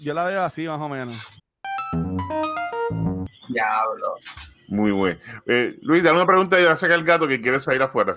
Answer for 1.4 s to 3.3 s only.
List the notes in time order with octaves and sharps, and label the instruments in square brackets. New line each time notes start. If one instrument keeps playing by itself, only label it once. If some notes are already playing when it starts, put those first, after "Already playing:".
[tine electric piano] G5
E6
E2
F#2
B5
D#4
D#6
F5
A#4
A1
F#2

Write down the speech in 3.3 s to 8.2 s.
Diablo. Muy bueno. Eh, Luis, dale una pregunta y va a sacar el gato que quiere salir afuera.